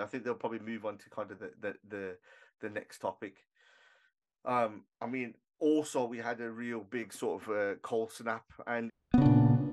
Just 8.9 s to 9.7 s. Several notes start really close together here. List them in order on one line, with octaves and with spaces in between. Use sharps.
B3 C#3 D4 A#2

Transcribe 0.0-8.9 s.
I think they'll probably move on to kind of the the the, the next topic. Um, I mean, also we had a real big sort of uh, cold snap, and